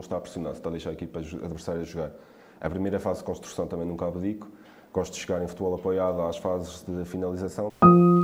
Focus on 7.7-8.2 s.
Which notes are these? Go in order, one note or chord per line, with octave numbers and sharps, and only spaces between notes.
F3 D#6